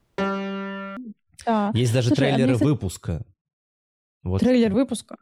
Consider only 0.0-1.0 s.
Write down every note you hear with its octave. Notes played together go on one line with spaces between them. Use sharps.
G3